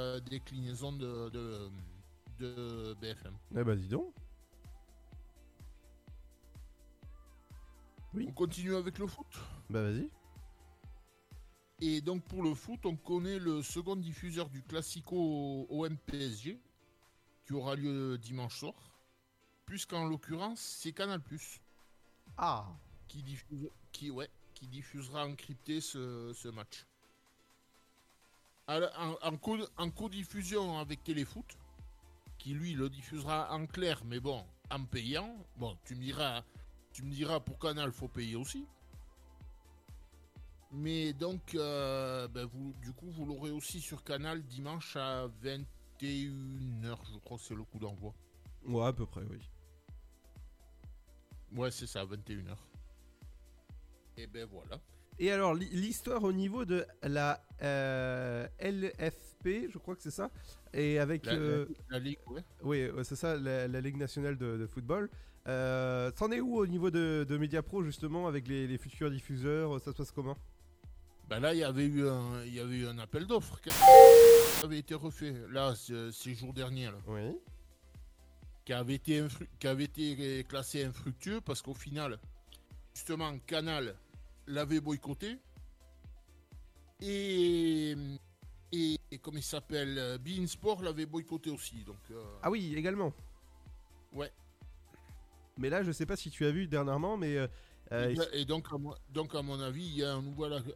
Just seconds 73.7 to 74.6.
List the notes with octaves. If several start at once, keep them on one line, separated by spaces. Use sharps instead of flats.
G5
C5
A#4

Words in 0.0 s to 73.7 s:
déclinaisons de, de, de BFM. Eh bah dis donc. On continue avec le foot? Bah vas-y. Et donc pour le foot, on connaît le second diffuseur du Classico OM-PSG, qui aura lieu dimanche soir, puisqu'en l'occurrence, c'est Canal+. Ah Qui, diffuse, qui, ouais, qui diffusera encrypté ce, ce match. En, en, co- en co-diffusion avec Téléfoot, qui lui le diffusera en clair, mais bon, en payant. Bon, tu me diras, tu me diras pour Canal, faut payer aussi. Mais donc, euh, ben, vous, du coup, vous l'aurez aussi sur Canal dimanche à 21h, je crois que c'est le coup d'envoi. Ouais, à peu près, oui. Ouais, c'est ça, 21h. Et ben voilà. Et alors, l'histoire au niveau de la euh, LFP, je crois que c'est ça, et avec... La- euh, la Ligue, ouais. Oui, c'est ça, la, la Ligue nationale de, de football. Euh, C'en est où au niveau de, de Mediapro, justement, avec les, les futurs diffuseurs Ça se passe comment? Ben là, il y avait eu un, il y avait eu un appel d'offres qui